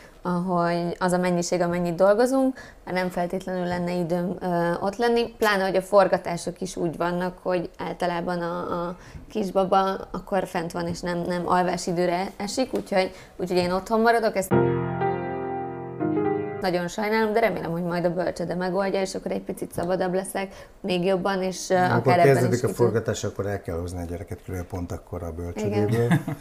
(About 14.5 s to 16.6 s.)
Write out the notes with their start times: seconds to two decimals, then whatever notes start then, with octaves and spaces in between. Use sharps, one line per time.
14.51 F2 C3 F3 A#4
15.01 G4
16.00 G#2 D#3 F4
16.16 G#4
16.25 G4